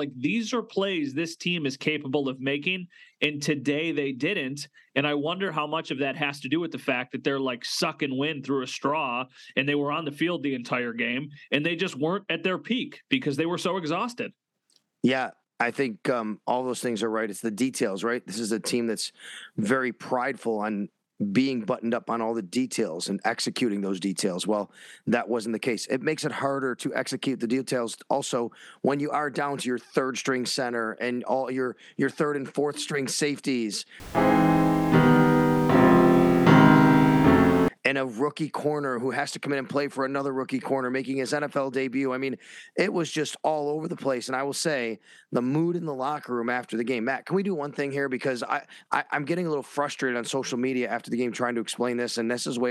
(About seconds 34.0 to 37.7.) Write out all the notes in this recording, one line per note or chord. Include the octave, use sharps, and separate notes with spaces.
E3 G#3 C4 D#4 G#4
D#3 G3 B3
C#2 C3 F3
C#2 C3 D#3
F2 C#3 F#3 A3 C#4